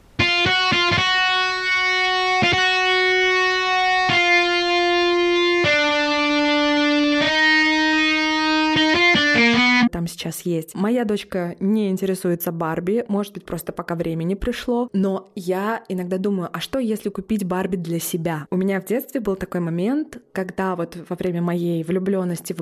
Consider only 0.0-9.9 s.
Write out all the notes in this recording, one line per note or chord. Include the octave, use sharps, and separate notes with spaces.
F4
F#4
F4
F4
F#4
F4
F#4
F4
D4
D#4
D#4
F4
D4
A#3
B3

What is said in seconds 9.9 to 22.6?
там сейчас есть. Моя дочка не интересуется Барби, может быть, просто пока времени пришло, но я иногда думаю, а что если купить Барби для себя? У меня в детстве был такой момент, когда вот во время моей моей влюбленности в